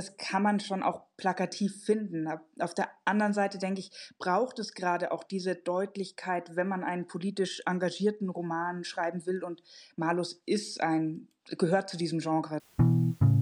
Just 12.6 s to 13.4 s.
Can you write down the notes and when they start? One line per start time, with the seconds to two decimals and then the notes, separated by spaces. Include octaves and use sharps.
12.79 B2 E3
13.21 A2 C#3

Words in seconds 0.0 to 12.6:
das kann man schon auch plakativ finden. Auf der anderen Seite, denke ich, braucht es gerade auch diese Deutlichkeit, wenn man einen politisch engagierten Roman schreiben will. Und Malus ist ein, gehört zu diesem Genre.